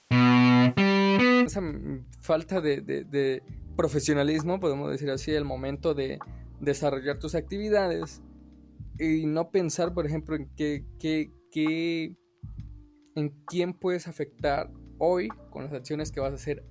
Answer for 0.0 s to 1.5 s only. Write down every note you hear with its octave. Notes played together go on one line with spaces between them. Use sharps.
B2
G3
B3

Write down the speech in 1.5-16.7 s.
esa falta de profesionalismo, podemos decir así, el momento de, desarrollar tus actividades y no pensar, por ejemplo, en qué, qué, en quién puedes afectar hoy con las acciones que vas a hacer